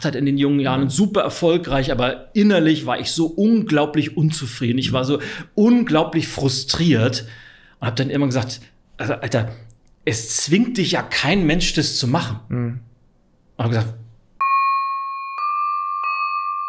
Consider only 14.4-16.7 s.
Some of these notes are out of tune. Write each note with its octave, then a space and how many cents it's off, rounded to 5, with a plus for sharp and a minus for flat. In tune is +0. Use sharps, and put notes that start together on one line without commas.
C#6 -30
D6 +15
D6 +0